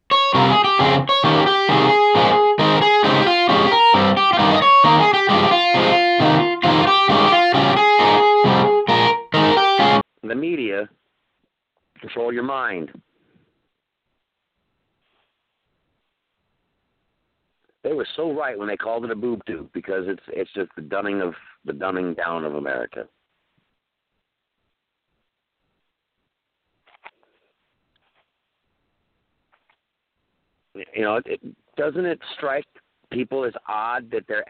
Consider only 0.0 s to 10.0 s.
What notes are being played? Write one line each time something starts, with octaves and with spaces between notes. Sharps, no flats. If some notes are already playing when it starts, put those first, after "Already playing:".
C#5
C3 G3 C4 F4 A#4
G#4
G4
F2 C#3 C4 G#4
C#5
D#3 A#3 C#4 G4
G4
C3 D#3 G3 G#4
A#2 F3 G#3
D#3 G#3 C4 D#4 A#4
G#4
C#3 G#3 C4 D#4 G4
F4
F2 D#3 G#3 C#4 G4
A#4
G2 G3 C4
G4
F4
G2 D#3 G3 A#3 D#4 G4
D#5
C#5
D#3 A#3 D#4 A#4
G#4
G4
G2 F3 G#3 G4
F4
C3 F3 G#3
C3 D#3 A#3 D#4
F2 C3 D#3 A#3 F4
G4
G2 D#3 G#3 C#4 G4
F4
C#3 G3 C#4 F4 G4
G#4
A#2 G#3 D#4
F2 C3 G3
A#2 F3 G#3 A#4
D#3 G#3 D#4 A#4
G4
A#2 G#3 C#4 F4 G#4